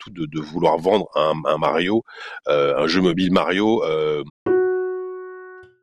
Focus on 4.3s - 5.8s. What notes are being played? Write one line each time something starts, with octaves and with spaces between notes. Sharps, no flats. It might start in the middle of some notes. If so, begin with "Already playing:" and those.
F#4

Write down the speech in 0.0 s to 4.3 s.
tout de, vouloir vendre un Mario, un jeu mobile Mario